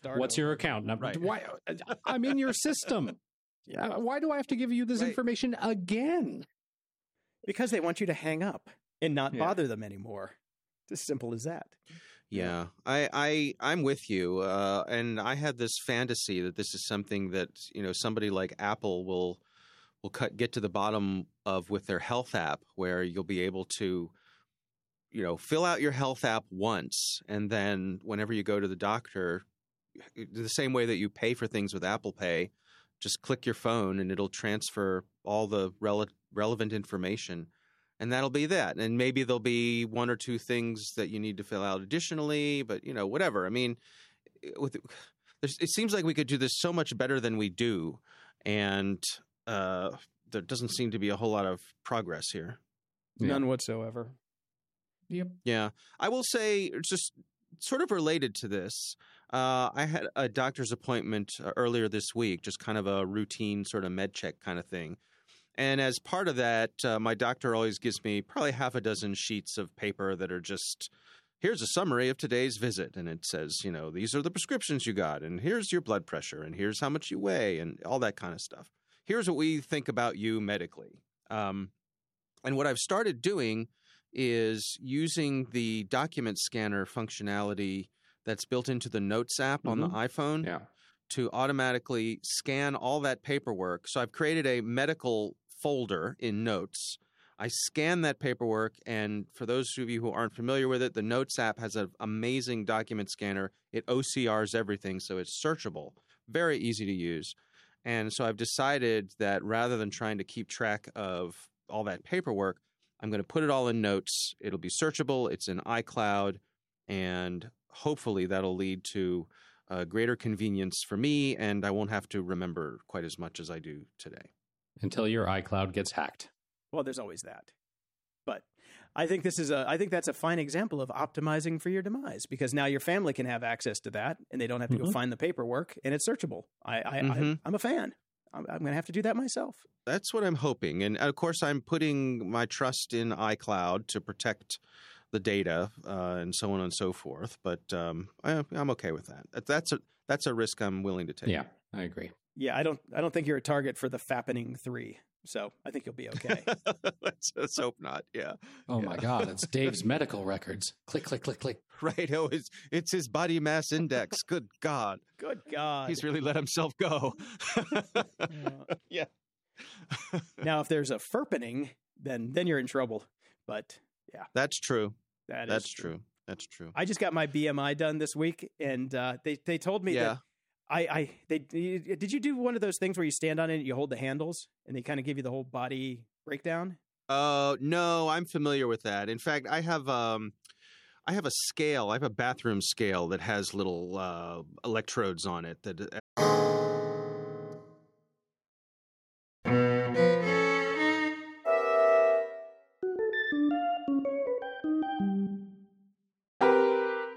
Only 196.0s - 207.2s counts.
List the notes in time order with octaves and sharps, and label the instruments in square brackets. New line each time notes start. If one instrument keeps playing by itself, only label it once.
[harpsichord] A#2 D3 D#3 G#3 B3 C4
[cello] B2
F3 B4
C#4 A4
D#4
[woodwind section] B3 C#4 G4 A#4 E5
[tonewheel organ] F#4
A4
A6
D4
F5
C#4
C#5
B4
G5
D#4
G5
G3
[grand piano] C4 G4 A#4 B4